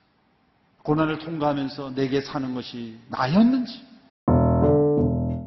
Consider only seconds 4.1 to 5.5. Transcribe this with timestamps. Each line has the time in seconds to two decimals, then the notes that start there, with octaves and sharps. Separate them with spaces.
4.28 E1
4.62 D3
4.97 E1